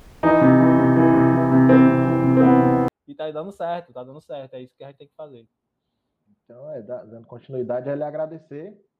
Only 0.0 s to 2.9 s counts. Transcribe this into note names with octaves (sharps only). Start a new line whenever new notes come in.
E3 D#4
C3
E3
C3
E3
C3
E3
C3
E3 C4
C3
E3
C3
C4
E3 B3
C3